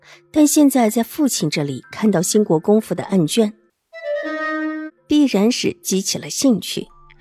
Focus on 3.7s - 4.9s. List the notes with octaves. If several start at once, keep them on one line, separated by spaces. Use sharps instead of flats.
E5
D5
D#5
D#4